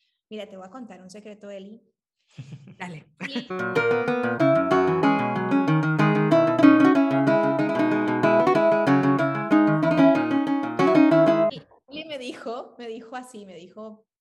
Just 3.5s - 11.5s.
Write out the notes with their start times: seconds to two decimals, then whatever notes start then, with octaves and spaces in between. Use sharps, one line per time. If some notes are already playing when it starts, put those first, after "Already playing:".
Already playing: F#3
3.59 A#2
3.75 A#2 A#3 A#4
3.91 B3
4.08 B3
4.23 A#2
4.40 C#3 E4
4.55 F#2
4.71 F#2 F#3 F#4
4.87 E3
5.03 G#3 C#4 G#4
5.19 B2
5.36 F#3
5.51 C#4
5.68 D#3
5.83 D#3
5.99 D#3 G#3 G#4
6.15 D#3
6.31 B2 E4
6.47 B2
6.59 E4
6.63 C#4 D#4
6.80 C#4 F#4
6.95 C#4 E4
7.11 C#3
7.27 G#3 E4
7.43 C#3
7.59 G#3 D#4
7.69 E4
7.75 B2 D#4
7.91 G#3
8.08 B2
8.23 G#3 E4
8.40 B3
8.47 F#4
8.55 G#3 E4
8.72 G#3
8.87 C#3 F#3 F#4
9.03 C#3
9.19 C#3 E4
9.35 G#3
9.51 G#3 D#4
9.67 D#3
9.83 E2 E4
9.91 D#4
9.97 C#4 E4
10.15 A#2 D#4
10.31 C#4
10.47 C#4
10.63 A#2
10.79 F#3 C#4 F#4
10.87 E4
10.94 C#4 D#4
11.11 D#3 E4
11.26 G#3 E4